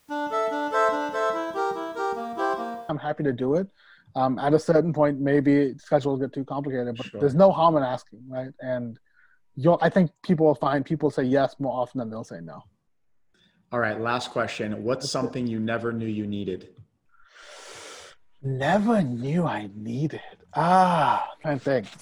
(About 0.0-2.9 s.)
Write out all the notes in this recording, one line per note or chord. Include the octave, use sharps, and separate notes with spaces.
D4
A4 E5
D4
A4 C5 E5
D4
A4 C5 E5
E4
G4 A#4
E4
G4 A#4
A#3
E4 G4 C5
A#3